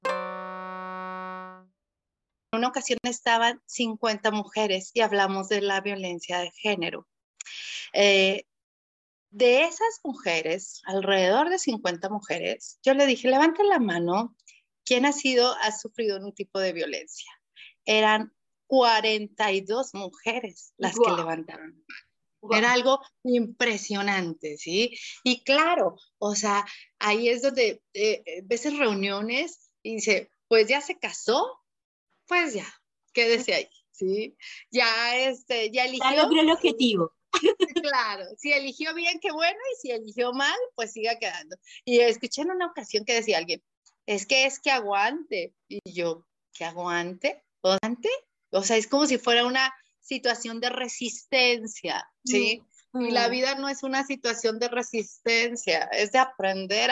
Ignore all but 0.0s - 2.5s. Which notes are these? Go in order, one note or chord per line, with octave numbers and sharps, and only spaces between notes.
F#3 C5 D5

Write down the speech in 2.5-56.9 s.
una ocasión estaban 50 mujeres y hablamos de la violencia de género. Eh, de esas mujeres, alrededor de 50 mujeres, yo le dije, levanten la mano, ¿quién ha sido, ha sufrido un tipo de violencia? Eran 42 mujeres las que levantaron. Era algo impresionante, ¿sí? Y claro, o sea, ahí es donde eh, eh, reuniones y dice, pues ya se casó, pues ya, quédese ahí, ¿sí? Ya, este, ya eligió. Ya logró el objetivo. Claro, si eligió bien, qué bueno, y si eligió mal, pues siga quedando. Y escuché en una ocasión que decía alguien, es que es que aguante. Y yo, ¿que aguante? ¿Aguante? O sea, es como si fuera una situación de resistencia, ¿sí? Y la vida no es una situación de resistencia, es de aprender